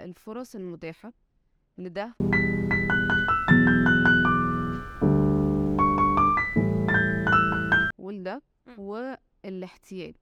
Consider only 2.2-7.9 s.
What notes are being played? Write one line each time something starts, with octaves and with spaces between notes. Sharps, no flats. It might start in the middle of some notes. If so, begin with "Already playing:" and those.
Already playing: E2 B2 G3
B6
B6
F#6
F#6
E6
E2 B2 F#3 A6
G6
F#6
F#6
D6
D2 D3 G3
C#6
C#6
D6
B6
A2 E3 G3
A6
G6
F#6
E6
F#6
G6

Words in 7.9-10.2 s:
ولده. والاحتياج